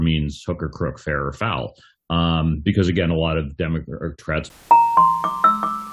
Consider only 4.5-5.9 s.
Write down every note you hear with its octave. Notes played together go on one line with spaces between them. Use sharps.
A#5
C6
D6
E6
D6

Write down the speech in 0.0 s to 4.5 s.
means hook or crook, fair or foul. Um, because again, a lot of Democrats